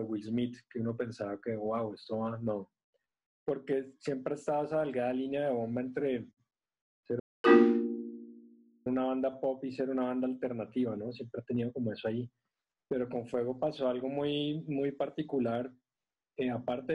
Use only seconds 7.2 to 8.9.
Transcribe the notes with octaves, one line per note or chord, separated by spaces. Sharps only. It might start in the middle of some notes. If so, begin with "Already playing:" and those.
A#3 B3 D4 F4 F#4 A#4